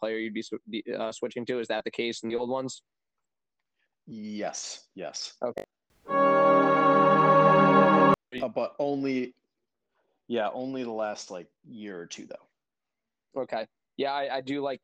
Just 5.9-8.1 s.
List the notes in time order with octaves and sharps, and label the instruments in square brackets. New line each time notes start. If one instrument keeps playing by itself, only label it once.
[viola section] D#3 G3 C#4 C#5